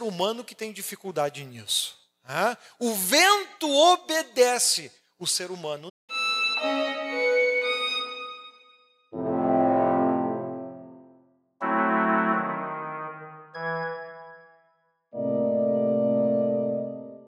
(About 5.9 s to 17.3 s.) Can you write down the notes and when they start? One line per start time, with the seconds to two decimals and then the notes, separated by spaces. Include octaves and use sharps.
6.12 E6
6.60 C#4 D#5
7.07 B4 C#7
7.64 D#6
9.14 F2 A2 C3
11.61 F#3 A3 C4 E4 F#4
12.35 D#3
13.54 E3 G#6
15.15 A2 C3 A3 A#3 D5 D#5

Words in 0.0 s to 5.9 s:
humano que tem dificuldade nisso. O vento obedece, o ser humano